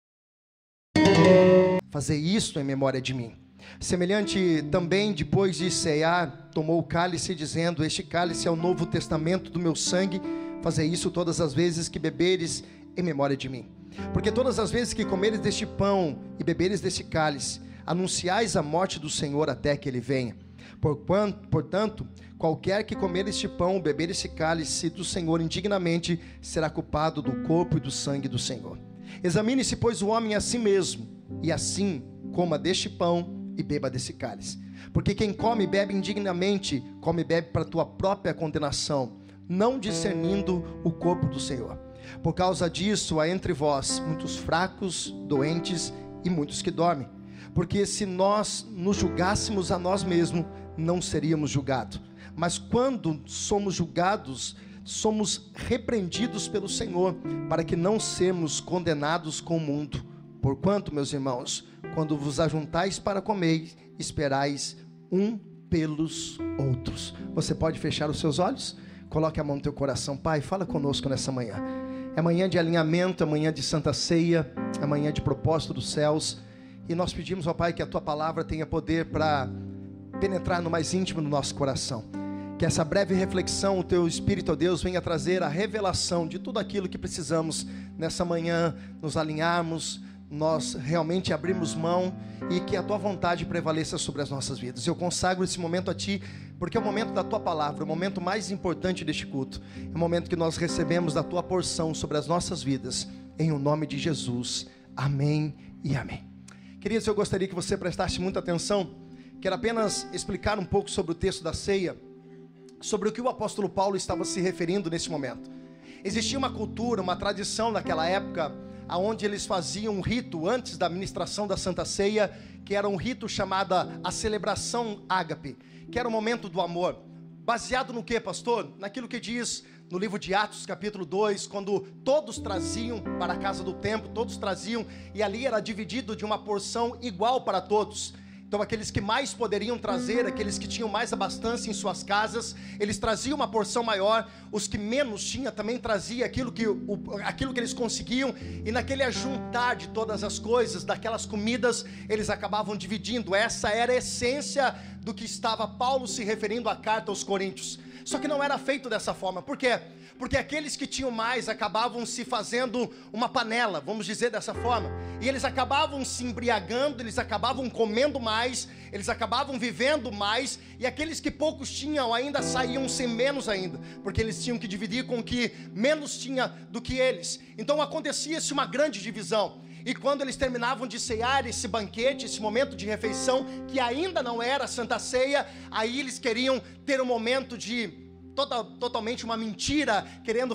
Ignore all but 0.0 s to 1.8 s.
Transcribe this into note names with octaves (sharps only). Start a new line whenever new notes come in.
D#4
G3
E3
F#3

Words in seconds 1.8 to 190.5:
fazei isto em memória de mim. Semelhante também, depois de cear, tomou o cálice, dizendo: Este cálice é o novo testamento do meu sangue. Fazei isso todas as vezes que beberes em memória de mim. Porque todas as vezes que comeres deste pão e beberes deste cálice, anunciais a morte do Senhor até que ele venha. Portanto, qualquer que comer este pão ou beber este cálice do Senhor indignamente será culpado do corpo e do sangue do Senhor. Examine-se, pois, o homem a si mesmo, e assim coma deste pão e beba desse cálice. Porque quem come e bebe indignamente, come e bebe para tua própria condenação, não discernindo o corpo do Senhor. Por causa disso, há entre vós muitos fracos, doentes e muitos que dormem. Porque se nós nos julgássemos a nós mesmos, não seríamos julgados. Mas quando somos julgados, somos repreendidos pelo Senhor, para que não sermos condenados com o mundo. Porquanto, meus irmãos, quando vos ajuntais para comer, esperais um pelos outros. Você pode fechar os seus olhos? Coloque a mão no teu coração, Pai, fala conosco nessa manhã. É manhã de alinhamento, é manhã de santa ceia, é manhã de propósito dos céus. E nós pedimos ao Pai que a tua palavra tenha poder para penetrar no mais íntimo do nosso coração. Que essa breve reflexão, o teu Espírito, ó Deus, venha trazer a revelação de tudo aquilo que precisamos nessa manhã, nos alinharmos, nós realmente abrimos mão e que a tua vontade prevaleça sobre as nossas vidas. Eu consagro esse momento a ti, porque é o momento da tua palavra, o momento mais importante deste culto. É o momento que nós recebemos da tua porção sobre as nossas vidas, em o nome de Jesus. Amém e amém. Queridos, eu gostaria que você prestasse muita atenção. Quero apenas explicar um pouco sobre o texto da ceia, sobre o que o apóstolo Paulo estava se referindo nesse momento. Existia uma cultura, uma tradição naquela época aonde eles faziam um rito antes da ministração da Santa Ceia, que era um rito chamado a celebração ágape, que era o momento do amor. Baseado no que, pastor? Naquilo que diz no livro de Atos, capítulo 2, quando todos traziam para a casa do templo, todos traziam, e ali era dividido de uma porção igual para todos. Então, aqueles que mais poderiam trazer, aqueles que tinham mais abastança em suas casas, eles traziam uma porção maior. Os que menos tinham também traziam aquilo que, o, aquilo que eles conseguiam. E naquele ajuntar de todas as coisas, daquelas comidas, eles acabavam dividindo. Essa era a essência do que estava Paulo se referindo à carta aos Coríntios. Só que não era feito dessa forma. Por quê? porque aqueles que tinham mais acabavam se fazendo uma panela, vamos dizer dessa forma, e eles acabavam se embriagando, eles acabavam comendo mais, eles acabavam vivendo mais, e aqueles que poucos tinham ainda saíam sem menos ainda, porque eles tinham que dividir com o que menos tinha do que eles. Então acontecia-se uma grande divisão. E quando eles terminavam de cear esse banquete, esse momento de refeição, que ainda não era Santa Ceia, aí eles queriam ter um momento de toda, totalmente uma mentira, querendo